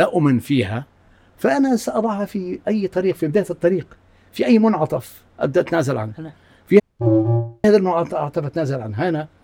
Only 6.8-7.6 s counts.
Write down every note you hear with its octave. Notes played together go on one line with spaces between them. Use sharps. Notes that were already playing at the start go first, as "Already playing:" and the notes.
A#2
A2
A#2